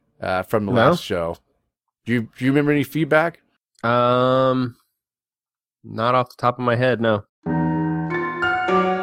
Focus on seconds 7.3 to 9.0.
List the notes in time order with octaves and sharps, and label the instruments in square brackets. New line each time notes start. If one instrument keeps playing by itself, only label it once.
[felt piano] E2 [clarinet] D#4
[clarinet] F4 [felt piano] A6 C#7
[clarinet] F#5 [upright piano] F6
[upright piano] F#3 [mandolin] C#5 D5